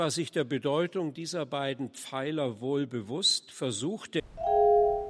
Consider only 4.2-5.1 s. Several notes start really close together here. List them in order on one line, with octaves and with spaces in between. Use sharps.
E5 F5 G5 G#4